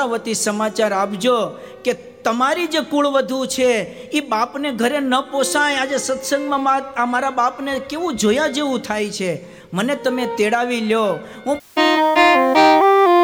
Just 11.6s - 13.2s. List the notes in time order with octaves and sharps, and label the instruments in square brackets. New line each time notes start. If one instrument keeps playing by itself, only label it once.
[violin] D#4 [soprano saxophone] F4
[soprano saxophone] D#4
[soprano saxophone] D#4 [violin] F4
[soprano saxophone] C4
[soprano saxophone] D#4 [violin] G4
[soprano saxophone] G4
F4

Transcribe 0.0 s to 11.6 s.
વતી સમાચાર આપજો કે તમારી જે કુળવધુ છે એ બાપને ઘરે ન પોસાય. આજે સત્સંગમાં આ મારા બાપને કેવું જોયા જેવું થાય છે? મને તમે તેડાવી લ્યો. હું